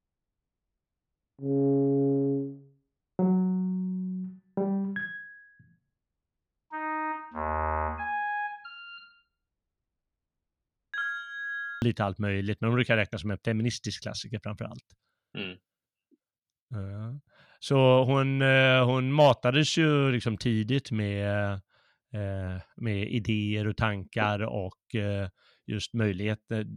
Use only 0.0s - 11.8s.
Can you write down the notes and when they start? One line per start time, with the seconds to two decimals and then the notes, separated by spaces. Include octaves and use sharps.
1.40 C#3
3.19 F#3
4.57 G3
4.96 G#6
6.72 D#4
7.33 D#2
7.98 G#5
8.64 F6
10.94 F6 G#6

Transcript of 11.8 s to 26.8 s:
lite allt möjligt, men hon brukar räknas som en feministisk klassiker framför allt. Mm. Uh, så hon, uh, hon matades ju liksom tidigt med, uh, med idéer och tankar och just möjligheter